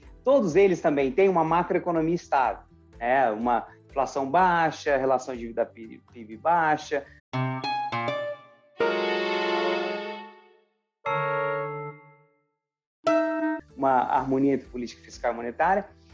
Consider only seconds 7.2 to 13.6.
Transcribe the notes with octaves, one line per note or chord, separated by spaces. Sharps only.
C3
G#5
A#2
D5
F#3 G#3 F4 F#4 A4 A#4
D3 D#3 A3 A#4 C#5 A5 E6 C7
D#4 E5
D#4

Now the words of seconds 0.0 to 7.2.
Todos eles também têm uma macroeconomia estável, né? uma inflação baixa, relação de dívida PIB baixa,